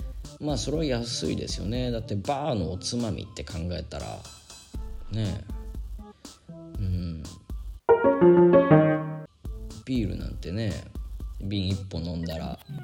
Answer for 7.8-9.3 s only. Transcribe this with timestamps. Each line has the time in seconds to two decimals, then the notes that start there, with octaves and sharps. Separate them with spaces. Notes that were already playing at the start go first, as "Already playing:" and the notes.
7.89 A#4
8.04 C#4
8.21 F3
8.37 F3
8.53 C#4
8.71 D#3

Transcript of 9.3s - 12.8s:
ビールなんてね。瓶1本飲んだら